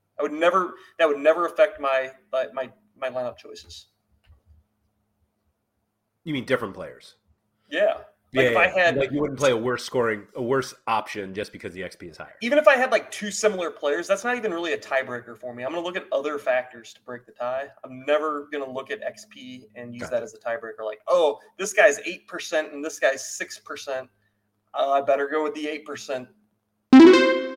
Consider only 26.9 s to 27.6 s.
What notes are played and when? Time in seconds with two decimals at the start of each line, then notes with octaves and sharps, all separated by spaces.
26.93 C4
27.00 E4
27.06 F#4
27.13 C5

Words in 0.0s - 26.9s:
I would never. That would never affect my my my lineup choices. You mean different players? Yeah. Like yeah, if I had like you wouldn't play a worse scoring a worse option just because the XP is higher. Even if I had like two similar players, that's not even really a tiebreaker for me. I'm going to look at other factors to break the tie. I'm never going to look at XP and use gotcha. that as a tiebreaker. Like, oh, this guy's eight percent and this guy's six percent. Uh, I better go with the eight percent.